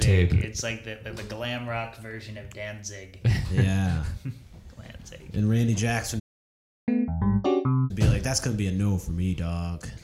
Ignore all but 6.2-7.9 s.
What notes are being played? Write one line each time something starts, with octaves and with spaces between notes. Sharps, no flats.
A3 B3
E2
A1 G#2 G3
C#4 D4 F#4 G4 D5
C3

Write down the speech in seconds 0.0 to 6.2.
tape. It's like the, the, the glam rock version of Danzig. Yeah. Danzig. And Randy Jackson